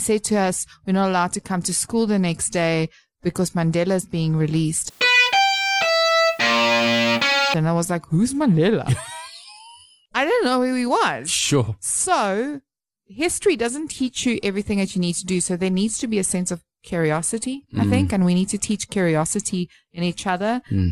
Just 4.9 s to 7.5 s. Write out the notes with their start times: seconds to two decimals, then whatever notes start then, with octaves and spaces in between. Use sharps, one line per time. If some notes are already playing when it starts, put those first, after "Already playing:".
5.02 B4
5.33 G5
5.82 E5
6.40 A#2
7.22 C#4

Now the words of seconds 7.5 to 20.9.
And I was like, who's Mandela? I didn't know who he was. Sure. So history doesn't teach you everything that you need to do. So there needs to be a sense of curiosity, I mm. think, and we need to teach curiosity in each other mm.